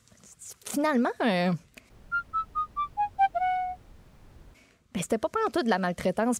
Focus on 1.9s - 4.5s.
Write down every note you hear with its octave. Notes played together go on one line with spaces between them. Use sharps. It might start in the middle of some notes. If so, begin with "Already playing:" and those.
F6
E6
D#6
D6
G#5
G5
F5
F#5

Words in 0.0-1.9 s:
Finalement, euh,